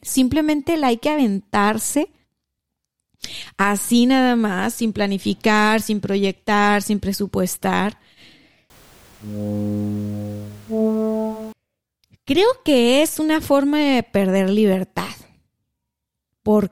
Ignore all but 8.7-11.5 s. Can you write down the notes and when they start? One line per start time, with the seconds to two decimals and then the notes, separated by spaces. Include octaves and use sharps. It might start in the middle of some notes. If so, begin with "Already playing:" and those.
9.22 G#2
10.69 A3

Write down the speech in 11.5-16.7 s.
Creo que es una forma de perder libertad. ¿Por